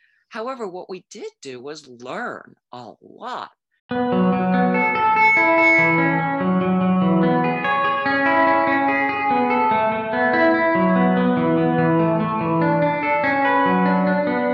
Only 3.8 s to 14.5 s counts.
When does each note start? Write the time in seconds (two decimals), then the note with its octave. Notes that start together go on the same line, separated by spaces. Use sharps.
3.91 B3
4.12 F#3
4.33 F#3
4.54 B3
4.74 A4
4.95 A4
5.16 A4
5.37 E4
5.58 A4
5.78 E3
5.98 C#4
6.19 C#4
6.40 F#3
6.61 F#3
6.81 F#3
7.02 E3
7.23 B3
7.44 G#4
7.64 C#5
7.84 G#4
8.06 C#4
8.26 E4
8.47 C#4
8.67 C#4
8.88 G#4
9.09 G#4
9.31 B3
9.50 A4
9.71 A3
9.92 A3
10.13 B3
10.33 E4
10.54 E4
10.75 F#3
10.96 B3
11.17 B3
11.37 E3
11.57 B3
11.78 E3
11.99 A3
12.20 A3
12.41 E3
12.62 D4
12.82 D4
13.03 A4
13.24 C#4
13.45 B4
13.65 F#3
13.86 D4
14.07 D4
14.27 B3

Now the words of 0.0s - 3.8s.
However, what we did do was learn a lot.